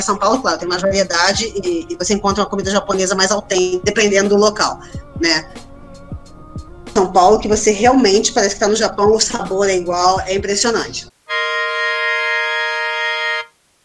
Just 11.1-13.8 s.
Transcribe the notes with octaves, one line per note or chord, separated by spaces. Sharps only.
A#4 D#5 C6 G#6